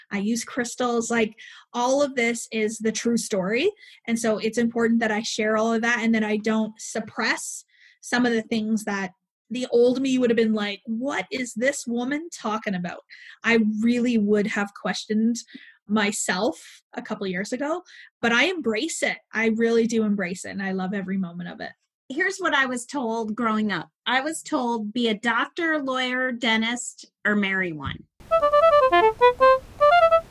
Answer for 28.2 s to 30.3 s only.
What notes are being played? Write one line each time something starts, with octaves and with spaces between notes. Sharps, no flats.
E5
D5
D5
E5
D5
C5
F4
A4
B4
C5
D5
F5
E5
E5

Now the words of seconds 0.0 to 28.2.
I use crystals. Like all of this is the true story. And so it's important that I share all of that and that I don't suppress some of the things that the old me would have been like, what is this woman talking about? I really would have questioned myself a couple years ago, but I embrace it. I really do embrace it and I love every moment of it. Here's what I was told growing up I was told be a doctor, lawyer, dentist, or marry one.